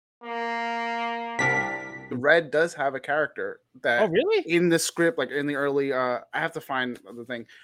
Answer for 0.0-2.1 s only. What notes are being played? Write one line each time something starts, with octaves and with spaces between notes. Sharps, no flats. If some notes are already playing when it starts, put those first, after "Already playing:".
A#3
C2 D4 A#4 B6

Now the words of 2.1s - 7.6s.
Red does have a character that Oh really? in the script, like in the early uh I have to find the thing,